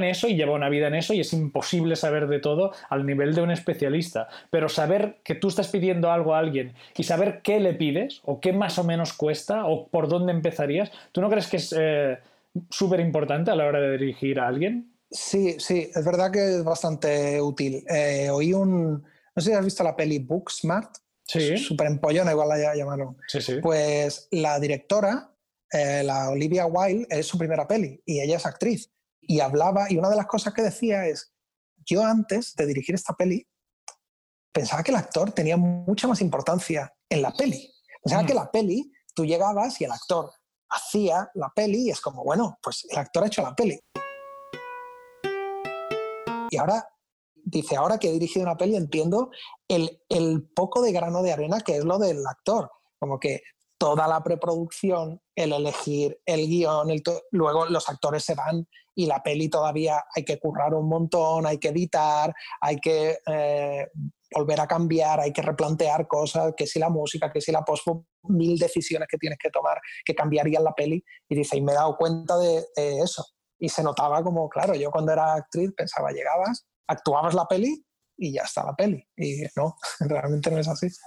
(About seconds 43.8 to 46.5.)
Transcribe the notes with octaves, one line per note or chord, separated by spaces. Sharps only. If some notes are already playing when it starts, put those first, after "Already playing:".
C#5
B4
G4
E5
A4
A#3